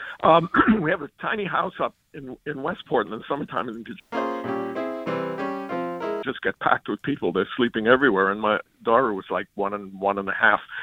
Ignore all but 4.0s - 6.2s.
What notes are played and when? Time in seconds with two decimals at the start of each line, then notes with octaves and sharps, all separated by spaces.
4.12 A#3 C#4 F4 G#4 C5
4.44 A#2 G3 C#4 G4
4.75 C4 E4 G#4
5.06 C3 E3 G3 C4
5.38 G3 C#4 G4
5.69 F3 C4 F4
6.00 G#3 E4 A#4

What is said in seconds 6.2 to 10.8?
just get packed with people. They're sleeping everywhere, and my daughter was like one and one and a half,